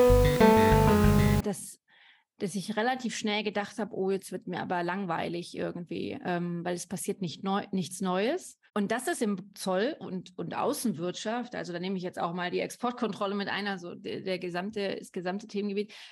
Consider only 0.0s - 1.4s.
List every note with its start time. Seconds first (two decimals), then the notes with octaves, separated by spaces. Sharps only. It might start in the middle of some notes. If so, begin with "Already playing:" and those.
Already playing: B3
0.10 G1
0.24 D3
0.40 G3 A3
0.56 G2
0.71 G1
0.87 F2 G#3
1.03 G1
1.18 C3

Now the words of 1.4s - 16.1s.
das dass ich relativ schnell gedacht habe, oh, jetzt wird mir aber langweilig irgendwie, ähm, weil es passiert nicht neu, nichts Neues. Und das ist im Zoll und, und Außenwirtschaft, also da nehme ich jetzt auch mal die Exportkontrolle mit einer, so der, der gesamte, das gesamte Themengebiet,